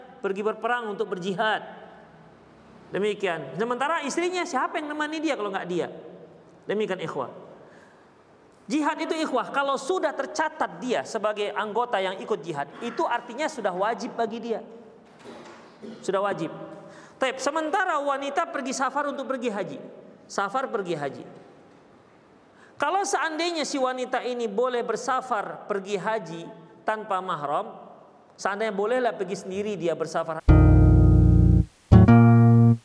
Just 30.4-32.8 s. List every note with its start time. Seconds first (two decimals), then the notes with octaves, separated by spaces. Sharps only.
30.49 A#1 F2 D#3
31.92 E2 A2 F#3
32.08 A#2 A#3